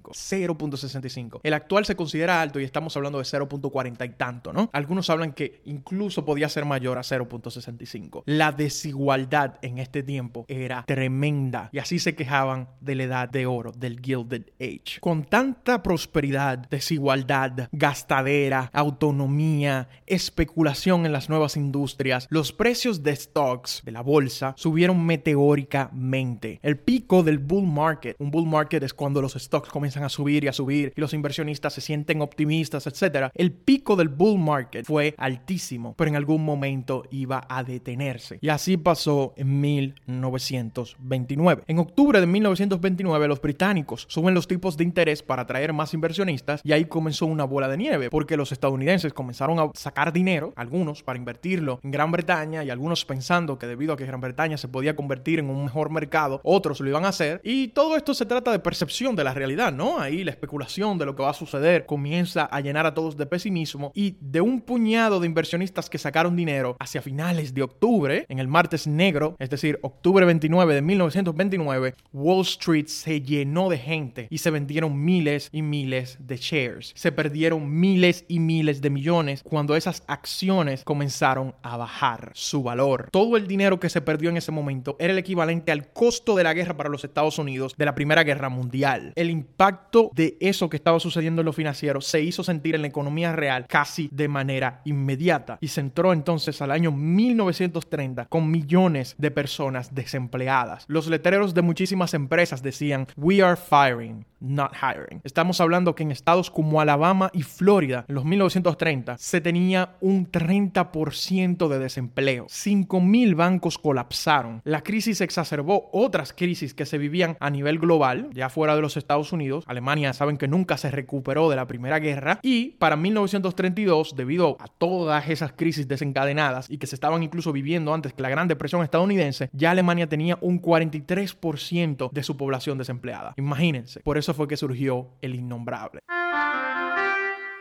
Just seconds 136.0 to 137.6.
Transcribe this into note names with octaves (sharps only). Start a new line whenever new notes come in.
F4
D4
C4
F4
F4
G4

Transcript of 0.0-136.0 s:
0.65. El actual se considera alto y estamos hablando de 0.40 y tanto, ¿no? Algunos hablan que incluso podía ser mayor a 0.65. La desigualdad en este tiempo era tremenda y así se quejaban de la edad de oro, del Gilded Age. Con tanta prosperidad, desigualdad, gastadera, autonomía, especulación en las nuevas industrias, los precios de stocks de la bolsa subieron meteóricamente. El pico del bull market, un bull market es cuando los stocks comienzan a subir y a subir y los inversionistas se sienten optimistas, etc. El pico del bull market fue altísimo, pero en algún momento iba a detenerse. Y así pasó en 1929. En octubre de 1929 los británicos suben los tipos de interés para atraer más inversionistas y ahí comenzó una bola de nieve porque los estadounidenses comenzaron a sacar dinero, algunos para invertirlo en Gran Bretaña y algunos pensando que debido a que Gran Bretaña se podía convertir en un mejor mercado, otros lo iban a hacer y todo esto se trata de percepción de la realidad, ¿no? Ahí la especulación de lo que va a suceder comienza a llenar a todos de pesimismo y de un puñado de inversionistas que sacaron dinero hacia finales de octubre, en el martes negro, es decir, octubre 29 de 1929, Wall Street se llenó de gente y se vendieron miles y miles de shares. Se perdieron miles y miles de millones cuando esas acciones comenzaron a bajar su valor. Todo el dinero que se perdió en ese momento era el equivalente al costo de la guerra para los Estados Unidos de la Primera Guerra Mundial. El impacto de eso que estaba sucediendo en lo financiero se hizo sentir en la economía real casi de manera inmediata y se entró entonces al año 1930 con millones de personas desempleadas. Los letreros de muchísimas empresas decían, We are firing, not hiring. Estamos hablando que en estados como Alabama y Florida, en los 1930, se tenía un 30% de desempleo. 5.000 bancos colapsaron. La crisis exacerbó otras crisis que se vivían a nivel global, ya fuera de los Estados Unidos. Alemania saben que nunca se recuperó de la Primera Guerra y para 1932, debido a todas esas crisis desencadenadas y que se estaban incluso viviendo antes que la Gran Depresión estadounidense, ya Alemania tenía un 43% de su población desempleada. Imagínense. Por eso fue que surgió el innombrable